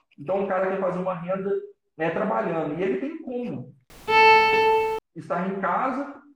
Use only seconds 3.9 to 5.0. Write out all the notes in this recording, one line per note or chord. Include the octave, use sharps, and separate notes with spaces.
A4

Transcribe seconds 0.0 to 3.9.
Então, o cara quer fazer uma renda né, trabalhando. E ele tem como